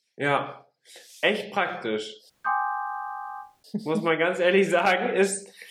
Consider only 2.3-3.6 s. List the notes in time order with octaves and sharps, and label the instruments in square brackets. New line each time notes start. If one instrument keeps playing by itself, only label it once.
[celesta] G5 G#5 C6 D6 D#6 G6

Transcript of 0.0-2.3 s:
Ja, echt praktisch.